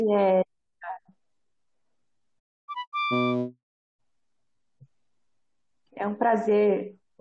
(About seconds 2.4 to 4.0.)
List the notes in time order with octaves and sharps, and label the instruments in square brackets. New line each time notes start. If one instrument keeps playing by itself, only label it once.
[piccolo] D6
B5
D6
[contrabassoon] B2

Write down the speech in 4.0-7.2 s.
É um prazer